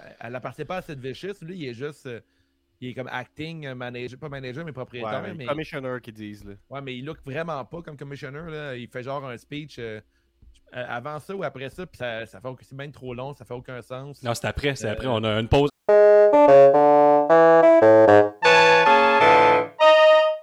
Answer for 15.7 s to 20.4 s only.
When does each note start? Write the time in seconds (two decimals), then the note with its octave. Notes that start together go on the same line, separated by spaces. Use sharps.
15.89 G#3
16.33 D4
16.48 C#3
16.74 D3
17.30 E3
17.63 E4
17.81 A2
18.07 G#2
18.43 E3 B4 C#5 G#5 A5
18.84 A#3 C#4 G#4 A5
19.20 A2 D3 E3 F3 D#5 A5
19.81 D#5 A#5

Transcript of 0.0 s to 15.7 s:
elle appartient pas à cette Vicious. Lui, il est juste. euh, il est comme acting manager, pas manager, mais propriétaire. ouais, mais, commissioner qui disent. Là. ouais, mais il look vraiment pas comme commissioner. Là. Il fait genre un speech euh, euh, avant ça ou après ça, puis ça, ça fait c'est même trop long, ça fait aucun sens. Non, c'est après, c'est Euh, après, on a une pause.